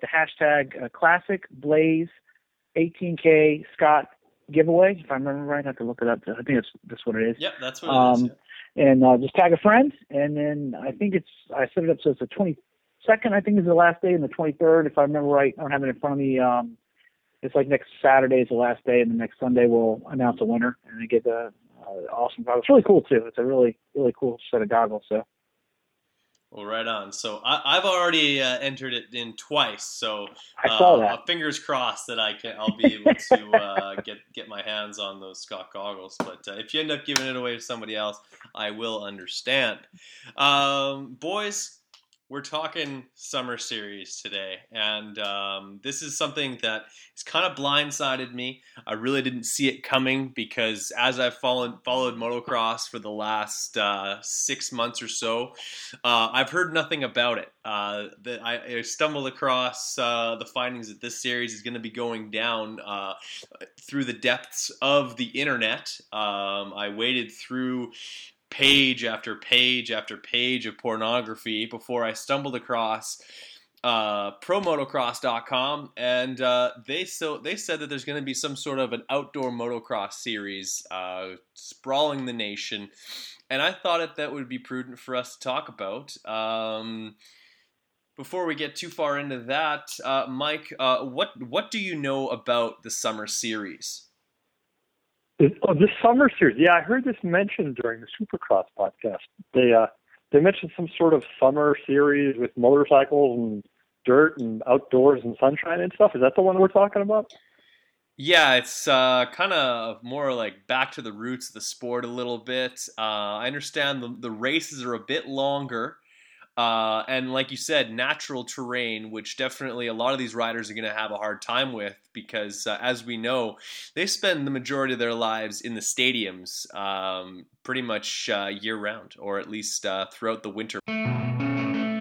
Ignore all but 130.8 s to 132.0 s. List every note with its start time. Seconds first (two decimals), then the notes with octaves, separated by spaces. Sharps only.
130.88 A3
131.05 B2
131.22 B2
131.40 C#4
131.57 A3
131.74 A3